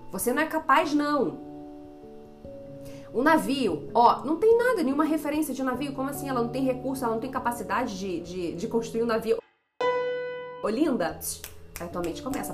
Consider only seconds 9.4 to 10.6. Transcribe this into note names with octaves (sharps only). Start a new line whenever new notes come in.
B4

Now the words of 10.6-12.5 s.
Ô, linda, aí tua mente começa.